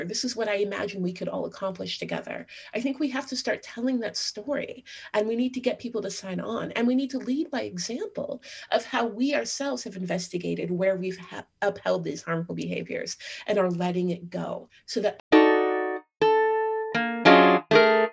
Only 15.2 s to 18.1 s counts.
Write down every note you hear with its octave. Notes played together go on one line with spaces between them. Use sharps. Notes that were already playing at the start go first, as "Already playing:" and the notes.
D#4 F#4 A4 D5
A4
A#3
F#3 C#4 D4 F4 G#4 D#5
A3 G#4 A#4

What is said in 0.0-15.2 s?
This is what I imagine we could all accomplish together. I think we have to start telling that story and we need to get people to sign on and we need to lead by example of how we ourselves have investigated where we've ha- upheld these harmful behaviors and are letting it go so that